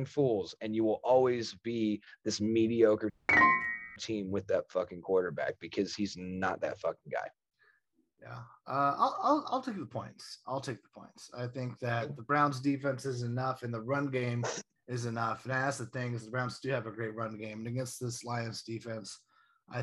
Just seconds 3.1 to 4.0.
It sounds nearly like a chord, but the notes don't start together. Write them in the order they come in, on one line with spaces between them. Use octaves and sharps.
C#7 B6 A#6 C6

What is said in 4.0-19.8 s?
team with that fucking quarterback because he's not that fucking guy. Yeah, uh, I'll, I'll I'll take the points. I'll take the points. I think that the Browns' defense is enough, and the run game is enough. And that's the thing is the Browns do have a great run game, and against this Lions defense, I